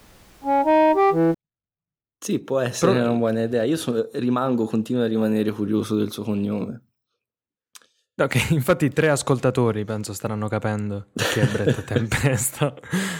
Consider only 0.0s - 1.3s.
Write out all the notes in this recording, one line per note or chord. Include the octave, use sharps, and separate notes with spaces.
C#4
D#4
G4
E3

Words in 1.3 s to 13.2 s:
Sì, può essere Però... una buona idea. Io sono, rimango, continuo a rimanere curioso del suo cognome. Ok, infatti tre ascoltatori penso staranno capendo chi è Brett Tempesta.